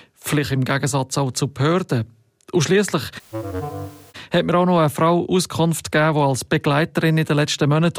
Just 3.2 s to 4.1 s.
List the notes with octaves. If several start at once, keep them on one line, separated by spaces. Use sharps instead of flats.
A2
G2
F#2
D3
G2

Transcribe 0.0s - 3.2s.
vielleicht im Gegensatz auch zu Behörden. Und schliesslich